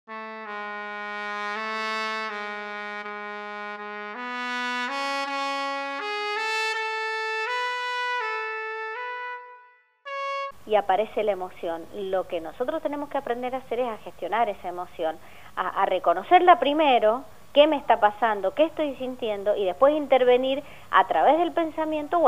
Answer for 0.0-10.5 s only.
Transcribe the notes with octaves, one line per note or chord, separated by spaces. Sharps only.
A3
G#3
A3
G#3
G#3
G#3
B3
C#4
C#4
G#4
A4
A4
B4
A4
B4
C#5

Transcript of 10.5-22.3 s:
y aparece la emoción. Lo que nosotros tenemos que aprender a hacer es a gestionar esa emoción, a reconocerla primero, qué me está pasando, qué estoy sintiendo y después intervenir a través del pensamiento o